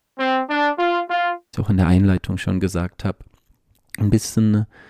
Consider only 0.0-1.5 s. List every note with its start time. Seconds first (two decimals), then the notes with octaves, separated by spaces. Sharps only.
0.18 C4
0.49 D4
0.79 F4
1.09 F4